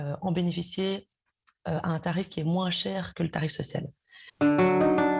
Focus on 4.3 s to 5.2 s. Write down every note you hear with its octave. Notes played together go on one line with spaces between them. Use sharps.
D3
F#3
D#4
D4